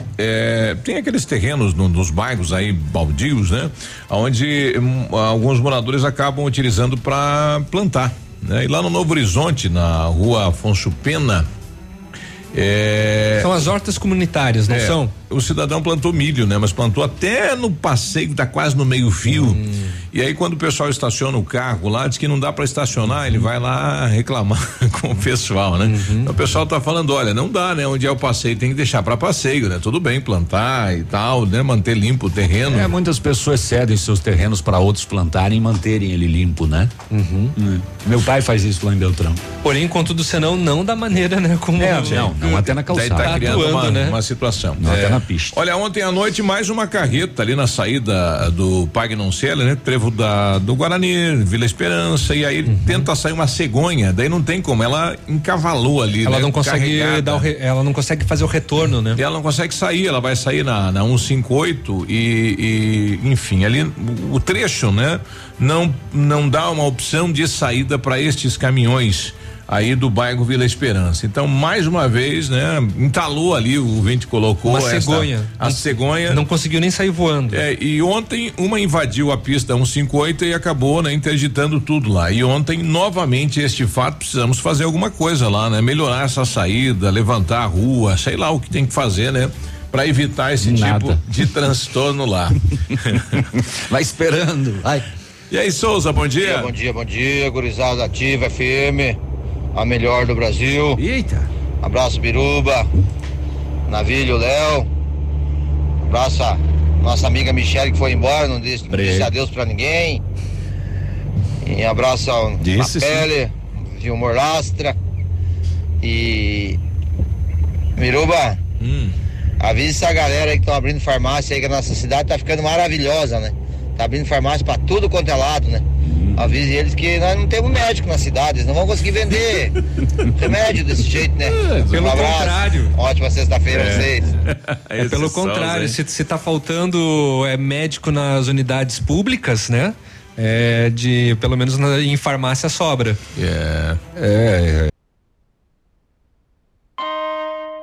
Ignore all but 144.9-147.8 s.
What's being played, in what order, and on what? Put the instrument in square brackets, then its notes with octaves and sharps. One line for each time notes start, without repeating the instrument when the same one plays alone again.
[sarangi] D#4 [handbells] C6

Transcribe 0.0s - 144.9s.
É, tem aqueles terrenos no, nos bairros aí baldios, né? Onde hum, alguns moradores acabam utilizando para plantar. Né? E lá no Novo Horizonte, na rua Afonso Pena. É, São as hortas comunitárias, não é, são? O cidadão plantou milho, né? Mas plantou até no passeio, tá quase no meio fio. Hum. E aí quando o pessoal estaciona o carro lá, diz que não dá para estacionar, ele vai lá reclamar com o pessoal, né? Uhum. Então, o pessoal tá falando, olha, não dá, né? Onde é o passeio tem que deixar para passeio, né? Tudo bem plantar e tal, né? Manter limpo o terreno. É, muitas pessoas cedem seus terrenos para outros plantarem e manterem ele limpo, né? Uhum. Meu pai faz isso lá em Beltrão. Porém, contudo, senão, não da maneira, né? Como É, não, não até na Daí calçada. tá criando atuando, uma, né? uma situação. Não, até na na pista. Olha, ontem à noite mais uma carreta ali na saída do Pagnoncelli, né? Trevo da, do Guarani, Vila Esperança, e aí Uhum. tenta sair uma cegonha, daí não tem como, ela encavalou ali, Ela né? não consegue Carregada. dar re- ela não consegue fazer o retorno, né? E ela não consegue sair, ela vai sair na, na 158 e, e enfim, ali o, o trecho, né? Não não dá uma opção de saída para estes caminhões aí do bairro Vila Esperança. Então, mais uma vez, né, entalou ali, o vinte colocou Uma esta- cegonha. a cegonha. Não conseguiu nem sair voando. É, e ontem uma invadiu a pista 158 e acabou, né, interditando tudo lá. E ontem, novamente, este fato, precisamos fazer alguma coisa lá, né? Melhorar essa saída, levantar a rua, sei lá o que tem que fazer, né? Para evitar esse Nada. tipo de transtorno lá. vai esperando, vai. E aí, Souza, bom dia. Bom dia, bom dia, gurizada ativa FM, a melhor do Brasil. Eita. Abraço, Biruba, Navilho, Léo. Abraço a nossa amiga Michele que foi embora, não disse, não disse adeus pra ninguém. E abraço ao Disse. Pele, Vilmor Lastra. E. Miruba, Hum. avisa essa galera aí que estão abrindo farmácia aí, que a nossa cidade tá ficando maravilhosa, né? Tá abrindo farmácia pra tudo quanto é lado, né? Avise eles que nós não temos médico na cidade, eles não vão conseguir vender remédio desse jeito, né? pelo um abraço. contrário. Ótima sexta-feira pra vocês. É pelo contrário, se, se tá faltando é, médico nas unidades públicas, né? É de, pelo menos na- em farmácia sobra. É. É,